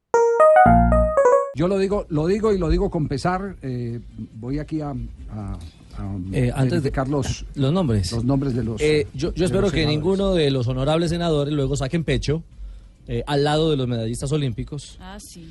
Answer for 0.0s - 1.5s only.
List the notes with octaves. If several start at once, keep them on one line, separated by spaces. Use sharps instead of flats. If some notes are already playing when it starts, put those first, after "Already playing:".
A#4
D#5
F#5
A#1 A#2 F5
D#5
C#5
B4
C#5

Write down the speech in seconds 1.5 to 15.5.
Yo lo digo, lo digo y lo digo con pesar. eh, voy aquí a, a- Eh, antes de Carlos los nombres. los nombres de los. Eh, yo, de yo espero los que senadores. ninguno de los honorables senadores luego saquen pecho eh, al lado de los medallistas olímpicos Ah, sí.